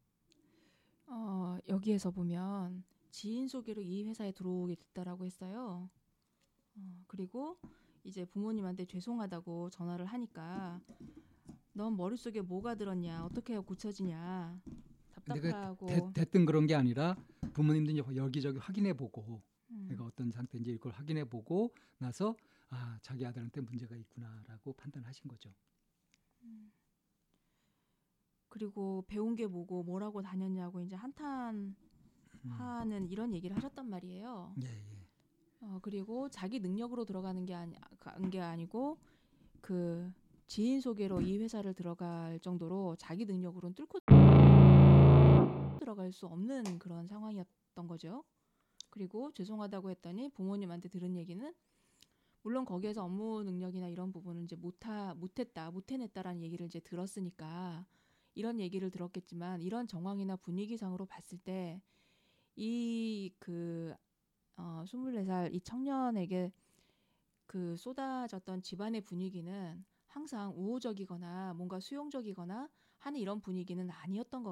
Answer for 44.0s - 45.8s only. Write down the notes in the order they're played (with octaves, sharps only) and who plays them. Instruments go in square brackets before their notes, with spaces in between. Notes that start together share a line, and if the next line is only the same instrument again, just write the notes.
[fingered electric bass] E2 C#3 G3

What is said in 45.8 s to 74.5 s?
들어갈 수 없는 그런 상황이었던 거죠. 그리고 죄송하다고 했더니 부모님한테 들은 얘기는 물론 거기에서 업무 능력이나 이런 부분은 이제 못하 못했다 못해냈다라는 얘기를 이제 들었으니까 이런 얘기를 들었겠지만 이런 정황이나 분위기상으로 봤을 때이그 어, 24살 이 청년에게 그 쏟아졌던 집안의 분위기는 항상 우호적이거나 뭔가 수용적이거나 하는 이런 분위기는 아니었던 것